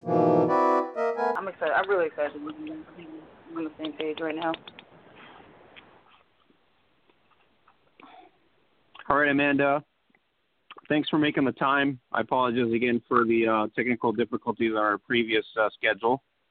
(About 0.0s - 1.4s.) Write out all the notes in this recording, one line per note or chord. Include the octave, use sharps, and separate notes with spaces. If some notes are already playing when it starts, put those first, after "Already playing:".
G#2 B2 E3 F3 A#3
C4 E4 F#4 B4 D5
A#3 A#4 D#5 E5
A3 B3 A#4 B4 G#5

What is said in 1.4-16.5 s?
I'm excited. I'm really excited. We're on the same page right now. All right, Amanda. Thanks for making the time. I apologize again for the uh, technical difficulties on our previous uh, schedule,